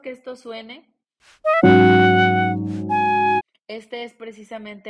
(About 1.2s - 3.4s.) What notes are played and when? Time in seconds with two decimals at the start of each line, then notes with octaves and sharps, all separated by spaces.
1.45 D#5
1.54 E5
1.63 G#2 F#3 C#4 F#5
2.90 G#5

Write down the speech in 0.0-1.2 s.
que esto suene,